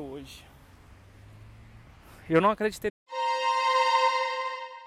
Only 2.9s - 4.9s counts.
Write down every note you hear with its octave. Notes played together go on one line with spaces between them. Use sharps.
C5 A#5 C6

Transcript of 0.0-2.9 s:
hoje? Eu não acreditei